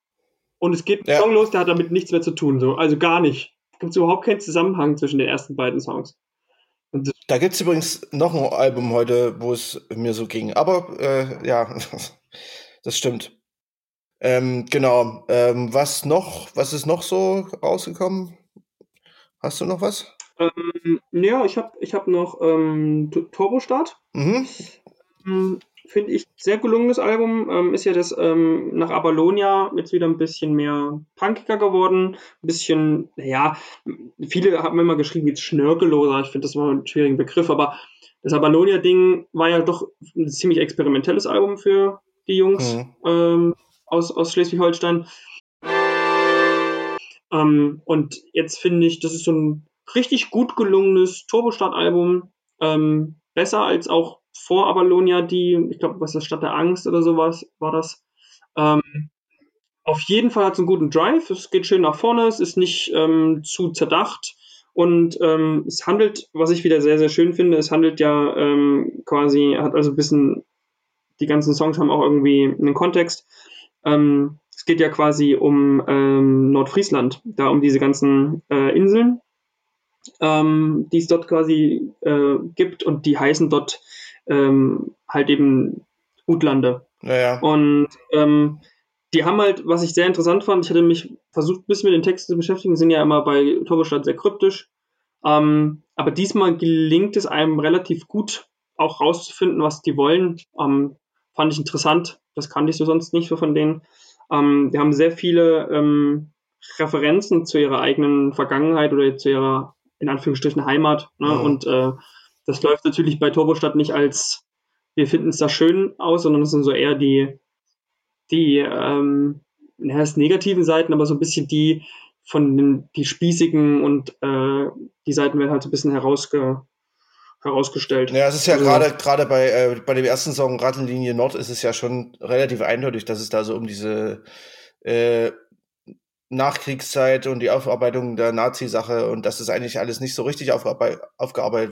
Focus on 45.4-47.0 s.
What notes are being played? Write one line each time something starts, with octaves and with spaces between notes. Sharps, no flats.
E3 G4 A#4 C5 D5 A5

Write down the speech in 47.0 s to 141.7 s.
Ähm, und jetzt finde ich, das ist so ein richtig gut gelungenes Turbostart-Album. Ähm, besser als auch vor Avalonia die, ich glaube, was ist das, Stadt der Angst oder sowas war das. Ähm, auf jeden Fall hat es einen guten Drive, es geht schön nach vorne, es ist nicht ähm, zu zerdacht und ähm, es handelt, was ich wieder sehr, sehr schön finde, es handelt ja ähm, quasi, hat also ein bisschen, die ganzen Songs haben auch irgendwie einen Kontext. Ähm, es geht ja quasi um ähm, Nordfriesland, da um diese ganzen äh, Inseln, die es dort quasi äh, gibt und die heißen dort ähm, halt eben Utlande. Naja. Und ähm, die haben halt, was ich sehr interessant fand, ich hatte mich versucht, ein bisschen mit den Texten zu beschäftigen, sind ja immer bei Turbostadt sehr kryptisch. Ähm, aber diesmal gelingt es einem relativ gut, auch rauszufinden, was die wollen. Ähm, fand ich interessant. Das kannte ich so sonst nicht so von denen. Ähm, die haben sehr viele ähm, Referenzen zu ihrer eigenen Vergangenheit oder zu ihrer, in Anführungsstrichen, Heimat. Ne? Mhm. Und äh, das läuft natürlich bei Turbostadt nicht als wir finden es da schön aus, sondern es sind so eher die, die, ähm, naja, negativen Seiten, aber so ein bisschen die von den, die spießigen und äh, die Seiten werden halt so ein bisschen herausge, herausgestellt. Ja, es ist ja also, gerade gerade bei äh, bei dem ersten Song Rattenlinie Nord ist es ja schon relativ eindeutig, dass es da so um diese äh, Nachkriegszeit und die Aufarbeitung der Nazi-Sache und dass es eigentlich alles nicht so richtig aufgearbeitet